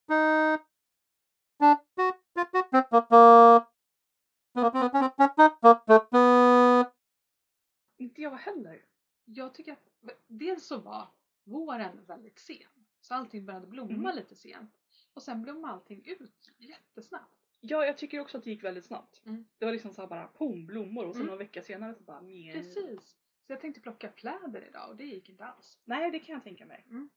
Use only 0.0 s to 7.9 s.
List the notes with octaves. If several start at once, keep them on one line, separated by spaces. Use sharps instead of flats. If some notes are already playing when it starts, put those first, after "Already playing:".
D#4
D4
F#4
F4
F#4
C4
A#3
A#3
B3
A#3
C4
B3
C#4
C4
C#4
D#4
A#3
A3
B3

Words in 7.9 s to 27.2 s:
Inte jag heller. Jag tycker att dels så var våren väldigt sen. Så allting började blomma Mm. lite sent. Och sen blommade allting ut jättesnabbt. Ja, jag tycker också att det gick väldigt snabbt. Mm. Det var liksom så här bara pom, blommor och sen Mm. några veckor senare så bara mjau. Precis. Så jag tänkte plocka fläder idag och det gick inte alls. Nej, det kan jag tänka mig.